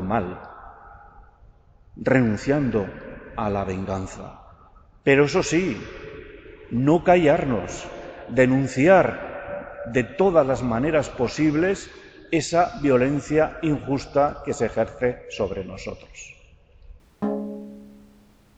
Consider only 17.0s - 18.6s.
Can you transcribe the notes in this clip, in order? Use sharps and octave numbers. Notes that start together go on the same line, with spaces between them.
G#3 C#4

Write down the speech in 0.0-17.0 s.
mal, renunciando a la venganza. Pero eso sí, no callarnos, denunciar de todas las maneras posibles esa violencia injusta que se ejerce sobre nosotros.